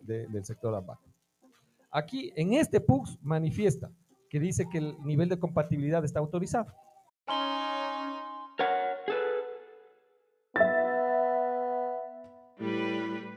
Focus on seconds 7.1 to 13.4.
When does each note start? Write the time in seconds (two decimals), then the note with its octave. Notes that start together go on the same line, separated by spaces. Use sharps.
7.28 C#4 D#4 G#5 C6 G7
8.59 A#4 C#5 F#5
9.08 G#4 A4 B4
10.56 B3 E5 A6
12.61 A2 G3 B4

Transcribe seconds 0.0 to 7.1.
de- del sector Ambato. Aquí, en este PUX manifiesta que dice que el nivel de compatibilidad está autorizado